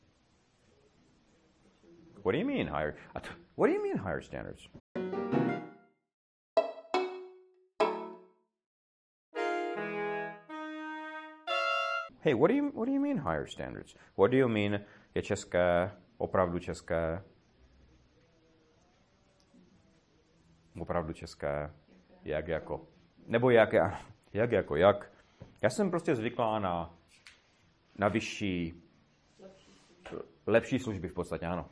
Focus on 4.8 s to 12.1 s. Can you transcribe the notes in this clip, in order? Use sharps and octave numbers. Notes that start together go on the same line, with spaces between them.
F#3
G3 A#3 G4
C3 D#3 E3 A#3 F4 F#4
G3 F5
E5
F#4
F#3 A3 E4
D#4 F4 G#4 A#4
E3 G#3
D#4
C#5 E5 F5